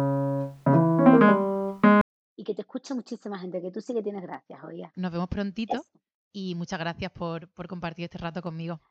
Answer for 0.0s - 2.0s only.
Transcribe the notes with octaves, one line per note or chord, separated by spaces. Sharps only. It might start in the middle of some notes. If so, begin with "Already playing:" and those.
Already playing: C#3
C#3
E3
C#4
C4
A#3
G#3
G3
G#3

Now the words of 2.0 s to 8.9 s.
y que te escuche muchísima gente, que tú sí que tienes gracias, oiga. Nos vemos prontito Eso. y muchas gracias por, por compartir este rato conmigo.